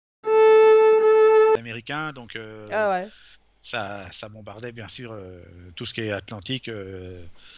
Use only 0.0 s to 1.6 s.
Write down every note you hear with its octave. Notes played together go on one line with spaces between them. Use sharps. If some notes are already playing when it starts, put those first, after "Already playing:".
A4
A4